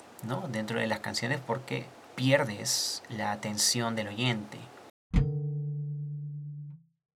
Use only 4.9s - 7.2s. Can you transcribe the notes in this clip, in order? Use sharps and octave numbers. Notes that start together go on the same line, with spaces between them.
D3 D#3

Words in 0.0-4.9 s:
¿no? dentro de las canciones porque pierdes la atención del oyente.